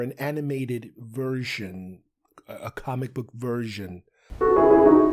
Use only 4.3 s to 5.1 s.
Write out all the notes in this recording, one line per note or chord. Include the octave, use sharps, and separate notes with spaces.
F#4 A4
E4 G#4
E4 G#4
D#4 F#4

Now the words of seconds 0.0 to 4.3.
an animated version, a comic book version